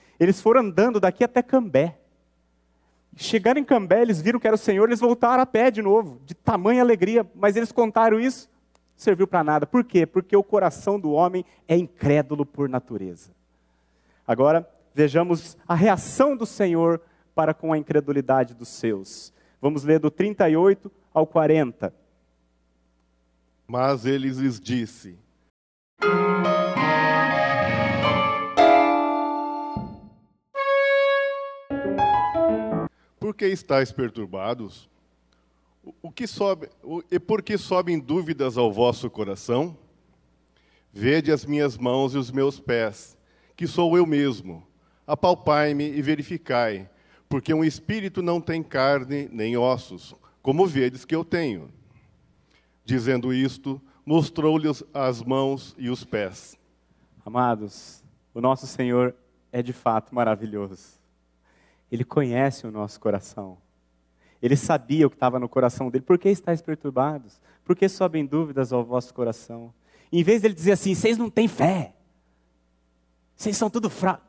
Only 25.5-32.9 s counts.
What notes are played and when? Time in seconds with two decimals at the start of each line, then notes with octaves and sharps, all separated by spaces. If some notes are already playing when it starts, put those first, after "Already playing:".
26.02 F3 F#3 F4 G#4 F6
26.45 C#5 D#5
26.77 D#3 C4 C#4 D#5 G#5 C6
27.31 C3 C#4 C#5 F5
27.62 F#2 A#2
28.03 A4 D5 C6
28.57 D4 E4 G#4 E5 F5
30.56 C#5
31.70 C#4
31.84 G3
31.98 G#5
32.13 B5
32.34 E4
32.49 A3
32.72 A1